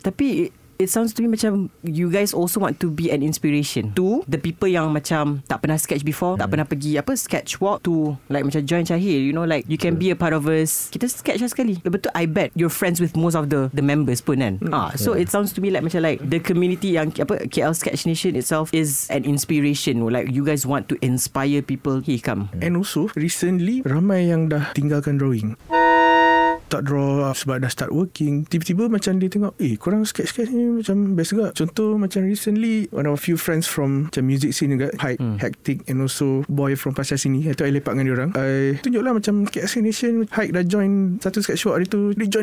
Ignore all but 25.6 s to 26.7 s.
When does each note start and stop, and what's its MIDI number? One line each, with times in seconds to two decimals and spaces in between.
25.71 26.51 64
25.71 26.51 71
25.71 26.51 82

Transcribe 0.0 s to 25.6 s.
Tapi It sounds to me macam You guys also want to be an inspiration To the people yang macam Tak pernah sketch before Tak pernah pergi Apa sketch walk To like macam join Cahil You know like You can be a part of us. Kita sketch lah sekali. Lepas tu I bet You're friends with most of the The members pun kan? Ah, So it sounds to me like Macam like The community yang Apa KL Sketch Nation itself Is an inspiration Like you guys want to inspire people. Here come. And also Recently Ramai yang dah Tinggalkan drawing.